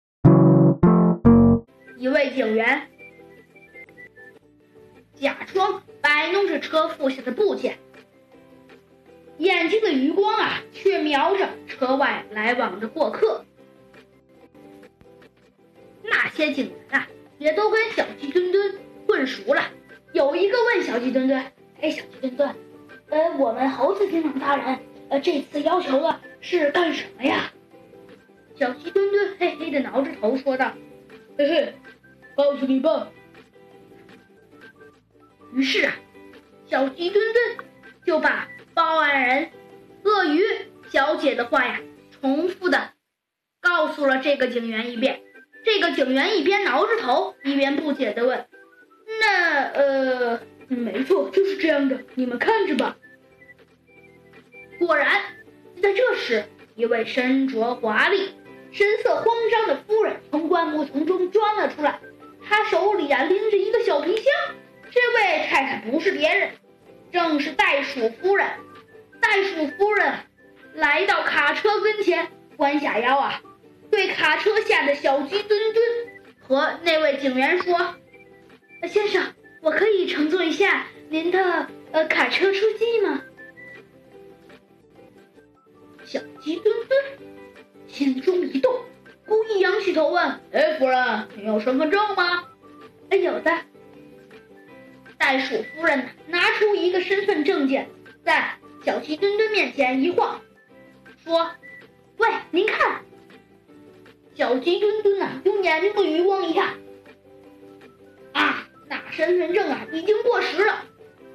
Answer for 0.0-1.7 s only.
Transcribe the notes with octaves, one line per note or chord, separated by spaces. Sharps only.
C#3 E3 F#3
F3 A3
F#1 A#3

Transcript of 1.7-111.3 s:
一位警员假装摆弄着车副下的部件，眼睛的余光啊却瞄着车外来往的过客。那些警员啊也都跟小鸡墩墩混熟了。小鸡墩墩：“哎，小鸡墩墩。”呃，我们猴子警长大人，呃，这次要求的是干什么呀？小鸡墩墩嘿嘿的挠着头说道：“嘿嘿，告诉你吧。”于是啊，小鸡墩墩就把报案人鳄鱼小姐的话呀，重复的告诉了这个警员一遍。这个警员一边挠着头，一边不解的问：“那呃？”没错，就是这样的。你们看着吧。果然，就在这时，一位身着华丽、神色慌张的夫人从灌木丛中钻了出来。她手里啊拎着一个小皮箱。这位太太不是别人，正是袋鼠夫人。袋鼠夫人来到卡车跟前，弯下腰啊，对卡车下的小鸡墩墩和那位警员说：“先生。”我可以乘坐一下您的呃卡车出击吗？小鸡墩墩心中一动，故意仰起头问：“哎，夫人，你有身份证吗？”“哎，有的。”袋鼠夫人拿出一个身份证件，在小鸡墩墩面前一晃，说：“喂，您看。”小鸡墩墩呐，用眼睛的余光一看，身份证啊已经过时了。